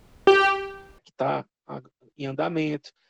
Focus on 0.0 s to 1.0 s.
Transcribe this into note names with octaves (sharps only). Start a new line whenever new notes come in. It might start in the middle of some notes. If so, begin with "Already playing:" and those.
G4